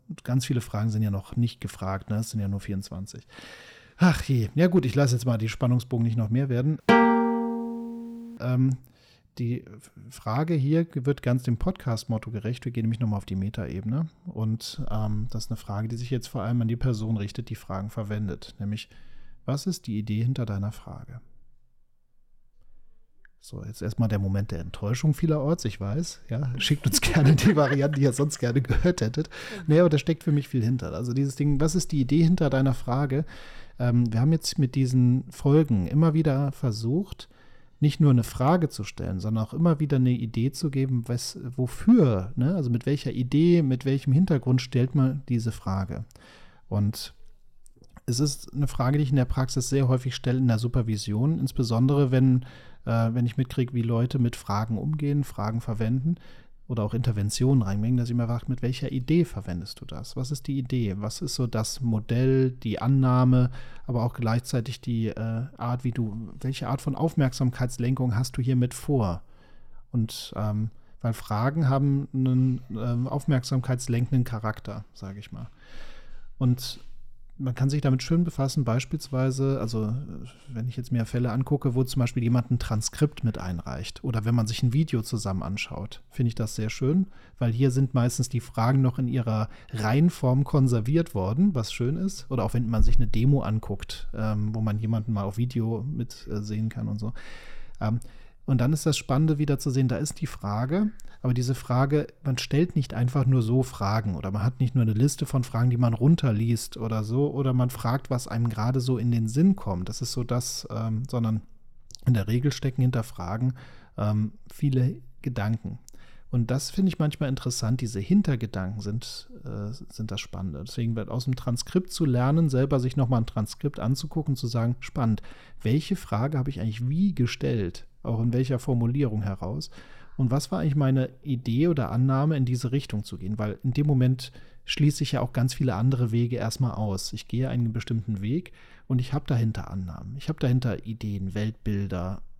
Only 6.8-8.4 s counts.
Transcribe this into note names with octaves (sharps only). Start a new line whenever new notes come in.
A#3 G4